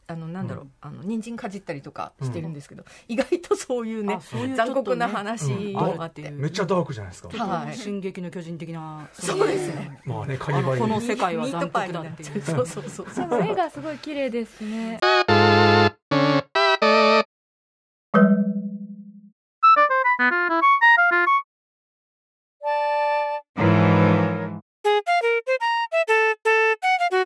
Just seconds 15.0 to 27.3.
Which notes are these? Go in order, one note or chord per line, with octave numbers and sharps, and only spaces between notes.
F#4 D#5 G#5
G#2 F4 A4
D3 C#4
G4 E5 B5
A3 D5 D#5
F3 G3 G#3 B4
E6
D5
C5
B5
B3
F4
E4
C#6
A#5
F5
F4
C#6
D5 A5
G#2 E3 F3 A#4 C#5
G#4
F5
A#4
C5
A#5
E5
A4
A4
F#5
F5
F#4